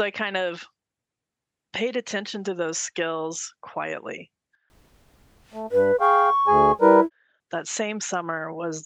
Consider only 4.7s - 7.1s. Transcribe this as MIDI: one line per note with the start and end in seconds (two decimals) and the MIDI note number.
5.53 5.66 57
5.72 5.91 43
5.72 5.96 71
6.01 6.30 68
6.01 6.30 77
6.01 6.30 79
6.01 6.73 85
6.47 6.72 38
6.47 6.72 68
6.47 6.72 80
6.81 7.00 55
6.81 7.03 64
6.81 7.00 70
6.81 7.00 71